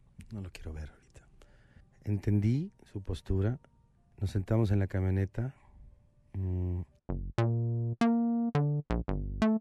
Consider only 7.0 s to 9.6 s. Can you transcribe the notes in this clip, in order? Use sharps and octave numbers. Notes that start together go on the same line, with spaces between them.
F#1
A#2
A#3
D3
A#1
G1
A3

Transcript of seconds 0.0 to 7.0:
no lo quiero ver ahorita. Entendí su postura, nos sentamos en la camioneta mm,